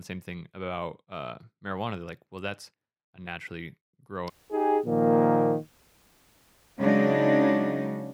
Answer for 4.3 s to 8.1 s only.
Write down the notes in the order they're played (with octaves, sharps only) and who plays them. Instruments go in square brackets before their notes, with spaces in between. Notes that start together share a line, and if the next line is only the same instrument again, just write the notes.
[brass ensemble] D#4 G4 G#4
A#2 D#3 F3 A#3
[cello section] C#3 F#3 G#3 D4 D#4